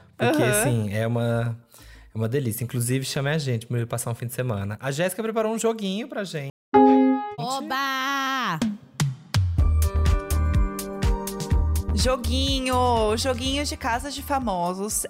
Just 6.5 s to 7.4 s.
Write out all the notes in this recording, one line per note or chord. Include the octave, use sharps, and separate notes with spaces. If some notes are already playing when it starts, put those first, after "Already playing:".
C4 G#4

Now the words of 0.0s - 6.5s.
porque Aham. assim, é uma é uma delícia. Inclusive, chame a gente pra passar um fim de semana. A Jéssica preparou um joguinho pra gente.